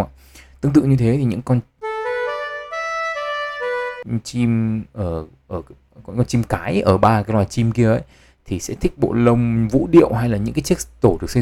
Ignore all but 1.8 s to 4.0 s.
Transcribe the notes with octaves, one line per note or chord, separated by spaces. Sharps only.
A4
B4
D5
E5
D5
B4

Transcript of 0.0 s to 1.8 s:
không ạ? Tương tự như thế thì những con